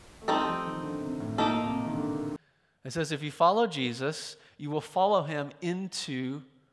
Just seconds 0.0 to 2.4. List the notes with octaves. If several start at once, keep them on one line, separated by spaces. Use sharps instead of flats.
A3
G3 C4 D#4 A4
F3
D#3
D3
C3
A2
A#2 A#3 D#4 A4
C3
D#3
D3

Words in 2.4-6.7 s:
It says if you follow Jesus, you will follow him into